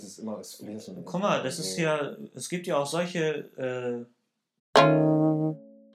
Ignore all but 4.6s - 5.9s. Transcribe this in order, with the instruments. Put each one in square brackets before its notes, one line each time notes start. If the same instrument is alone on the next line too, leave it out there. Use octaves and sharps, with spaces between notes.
[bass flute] D#3 [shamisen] A3 C#4 F4